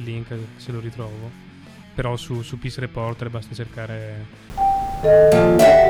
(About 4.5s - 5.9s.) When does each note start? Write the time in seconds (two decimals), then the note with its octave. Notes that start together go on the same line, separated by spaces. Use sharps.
4.58 G5
5.03 D#3 A4 D#5
5.32 A#2 F3 G3
5.59 F#4 G4 E5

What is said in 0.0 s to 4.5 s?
link se lo ritrovo. Però su, su Peace Reporter basta cercare